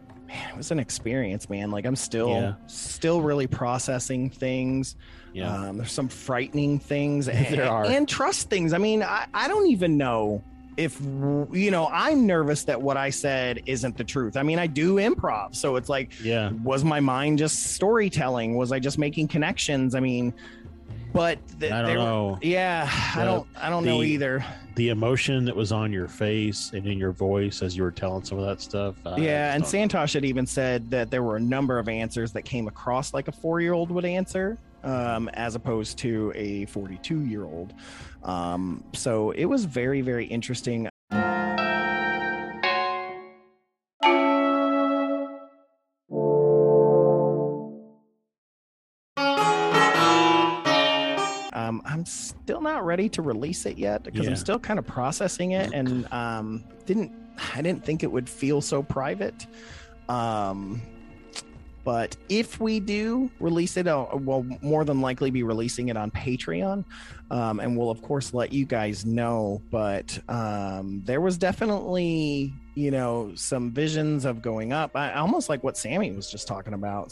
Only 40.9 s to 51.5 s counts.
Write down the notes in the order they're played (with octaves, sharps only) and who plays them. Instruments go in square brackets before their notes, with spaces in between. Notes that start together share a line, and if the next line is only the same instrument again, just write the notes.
[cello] D2 A#4 [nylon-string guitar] G#2 F3 [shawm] F4
[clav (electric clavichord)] E5 [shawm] G5
[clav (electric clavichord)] F#4 C#5 G#5 [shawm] C6
[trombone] C#4 [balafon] F4 G5 A5 [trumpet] E5
[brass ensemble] D3 F3 A3
[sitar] C#4
E2 G#4
F#2 G#3 A4
A#2 E3 E4
C#3 D#4
G4